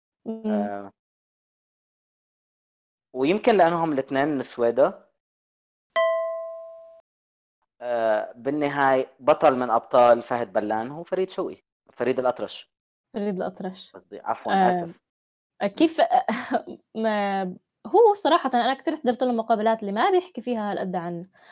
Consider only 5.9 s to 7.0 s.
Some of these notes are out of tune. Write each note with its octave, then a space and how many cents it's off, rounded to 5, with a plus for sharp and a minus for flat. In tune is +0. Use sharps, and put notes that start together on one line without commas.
E5 +0 C6 +0